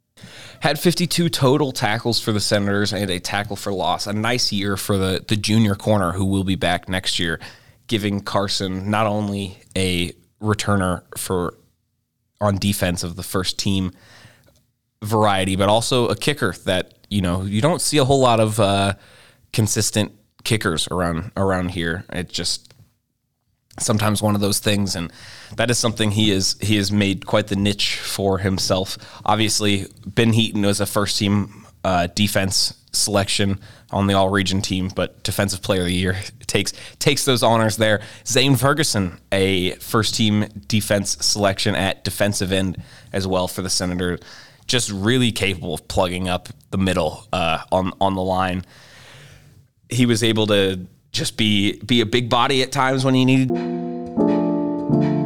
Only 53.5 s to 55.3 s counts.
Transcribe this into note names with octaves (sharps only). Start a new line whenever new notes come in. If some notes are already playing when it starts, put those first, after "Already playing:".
Already playing: F3 B3 F4
F3 A3 D4 G#4
D3 F3 A3 F4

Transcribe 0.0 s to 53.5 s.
Had 52 total tackles for the Senators and a tackle for loss. A nice year for the, the junior corner who will be back next year, giving Carson not only a returner for on defense of the first team variety, but also a kicker that you know you don't see a whole lot of uh, consistent kickers around around here. It just sometimes one of those things, and that is something he is he has made quite the niche for himself. Obviously, Ben Heaton was a first team uh, defense selection on the all region team, but defensive player of the year takes takes those honors there. Zane Ferguson, a first team defense selection at defensive end as well for the Senator, just really capable of plugging up the middle uh, on on the line. He was able to just be be a big body at times when he needed